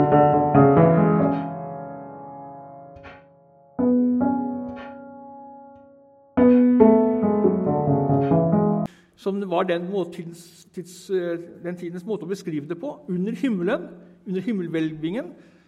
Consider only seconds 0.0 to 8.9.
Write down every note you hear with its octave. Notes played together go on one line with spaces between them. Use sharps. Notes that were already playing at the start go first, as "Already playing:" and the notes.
Already playing: D3 F#3
D3
D3
C#3
E3
G#3
C#4
B3
C#4
B3
A3
G#3
F#3
D3
C#3
C#3
E3
G#3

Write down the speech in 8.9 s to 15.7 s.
som var den, tids, tids, eh, den, tidens måte å beskrive det på, under himmelen, under himmelhvelvingen.